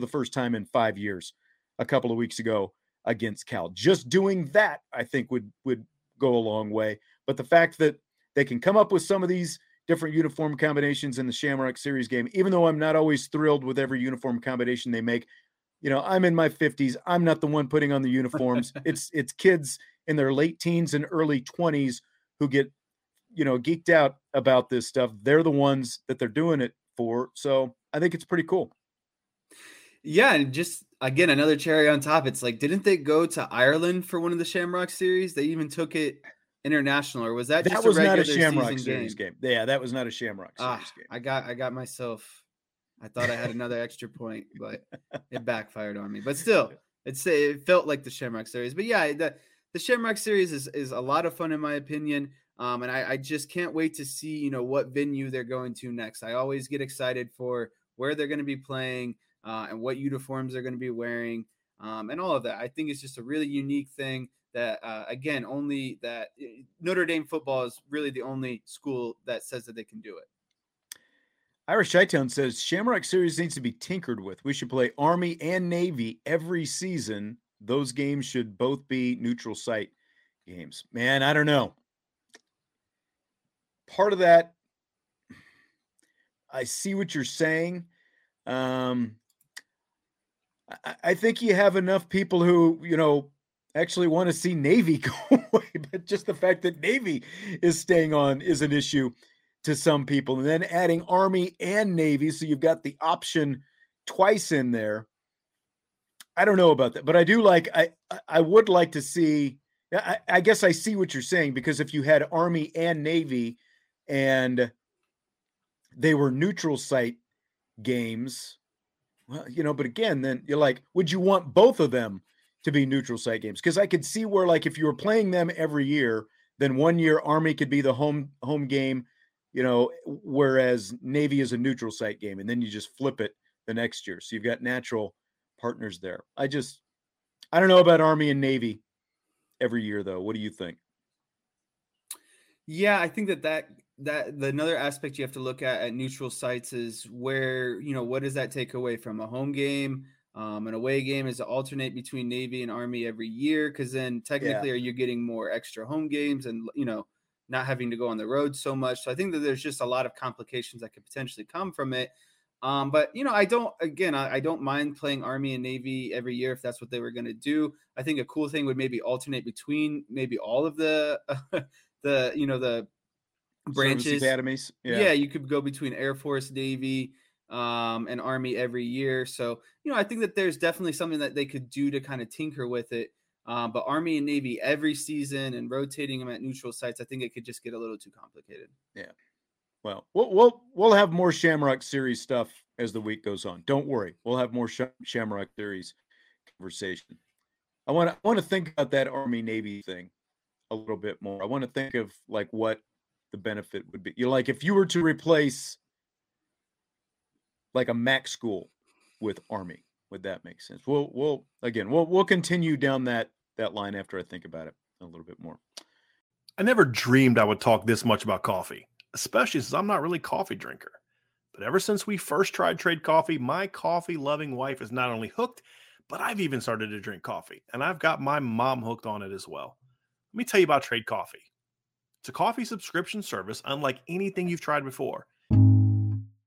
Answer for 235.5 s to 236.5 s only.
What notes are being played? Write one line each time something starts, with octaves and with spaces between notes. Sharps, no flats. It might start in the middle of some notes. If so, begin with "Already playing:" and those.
G#2 C4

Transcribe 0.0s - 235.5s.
the first time in five years a couple of weeks ago against Cal. Just doing that, I think, would would go a long way. But the fact that they can come up with some of these different uniform combinations in the Shamrock Series game, even though I'm not always thrilled with every uniform combination they make. You know, I'm in my 50s. I'm not the one putting on the uniforms. it's it's kids in their late teens and early 20s who get you know geeked out about this stuff. They're the ones that they're doing it for. So I think it's pretty cool. Yeah, and just again another cherry on top. It's like, didn't they go to Ireland for one of the Shamrock series? They even took it international, or was that that was a not a Shamrock series game? game? Yeah, that was not a Shamrock ah, series game. I got I got myself. I thought I had another extra point, but it backfired on me. But still, it's it felt like the Shamrock series. But yeah, the the Shamrock series is is a lot of fun in my opinion. Um, and I, I just can't wait to see you know what venue they're going to next. I always get excited for where they're going to be playing uh, and what uniforms they're going to be wearing um, and all of that. I think it's just a really unique thing that uh, again only that eh, Notre Dame football is really the only school that says that they can do it. Irish Shytown says Shamrock Series needs to be tinkered with. We should play Army and Navy every season. Those games should both be neutral site games. Man, I don't know. Part of that, I see what you're saying. Um, I, I think you have enough people who, you know, actually want to see Navy go away, but just the fact that Navy is staying on is an issue to some people. And then adding Army and Navy, so you've got the option twice in there. I don't know about that, but I do like. I I would like to see. I, I guess I see what you're saying because if you had Army and Navy, and they were neutral site games, well, you know. But again, then you're like, would you want both of them to be neutral site games because I could see where like if you were playing them every year, then one year Army could be the home home game, you know, whereas Navy is a neutral site game, and then you just flip it the next year. So you've got natural partners there. I just I don't know about Army and Navy every year though. What do you think? Yeah, I think that that that the another aspect you have to look at at neutral sites is where you know what does that take away from a home game um, an away game is to alternate between Navy and Army every year because then technically yeah. are you getting more extra home games and you know not having to go on the road so much. So I think that there's just a lot of complications that could potentially come from it. Um, but you know, I don't again, I, I, don't mind playing Army and Navy every year if that's what they were going to do. I think a cool thing would maybe alternate between maybe all of the uh, the you know the branches Service academies. Yeah. yeah, you could go between Air Force, Navy, um, and Army every year. So, you know, I think that there's definitely something that they could do to kind of tinker with it. Um, but Army and Navy every season and rotating them at neutral sites, I think it could just get a little too complicated. Yeah. Well, we'll we'll, we'll have more Shamrock series stuff as the week goes on. Don't worry, we'll have more Sh- Shamrock series conversation. I want to I want to think about that Army Navy thing a little bit more. I want to think of like what the benefit would be. You like if you were to replace like a Mac school with Army. Would that make sense? We'll we'll again we'll we'll continue down that that line after I think about it a little bit more. I never dreamed I would talk this much about coffee, especially since I'm not really a coffee drinker. But ever since we first tried Trade Coffee, my coffee loving wife is not only hooked, but I've even started to drink coffee, and I've got my mom hooked on it as well. Let me tell you about Trade Coffee. It's a coffee subscription service unlike anything you've tried before